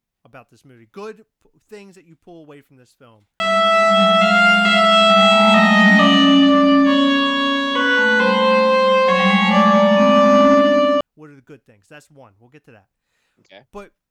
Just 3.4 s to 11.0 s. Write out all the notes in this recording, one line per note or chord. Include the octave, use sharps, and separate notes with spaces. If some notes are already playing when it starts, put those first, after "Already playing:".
Already playing: G3 E5
G#3
G#3
G3
F#3
G3
G#3 F5
E5
G3
G#3
A#3
A3
F#3 D#5
G3
C#4
C#4 D5
D5
B3 C#5
A#3 B4
A3
G3 C5
F#3 C#5
G3
G#3
A3
G#3 D5
A#3
C4
C4
C#4
C4
D4
D4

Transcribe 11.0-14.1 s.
What are the good things? That's one. We'll get to that. Okay. But